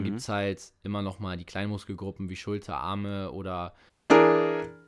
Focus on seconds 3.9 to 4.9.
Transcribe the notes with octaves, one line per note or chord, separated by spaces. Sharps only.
E3 D4 G#4 A#4